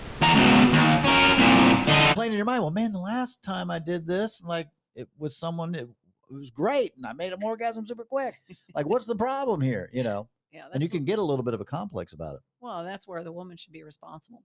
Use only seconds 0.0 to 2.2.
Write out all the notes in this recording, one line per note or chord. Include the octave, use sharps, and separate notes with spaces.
E2 A#5
C#2 B2
D#2
C#4 A#4
C2 A#2
D3 D#4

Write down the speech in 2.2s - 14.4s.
playing in your mind well man the last time i did this like it with someone it, it was great and i made them orgasm super quick like what's the problem here you know yeah, and you can get a little bit of a complex about it well, that's where the woman should be responsible.